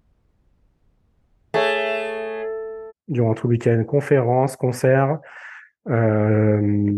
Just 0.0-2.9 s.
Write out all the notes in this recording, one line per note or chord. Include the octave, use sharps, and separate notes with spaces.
A3 G#4 C#5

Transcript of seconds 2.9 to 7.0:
durant tout le week-end, conférences, concerts. tu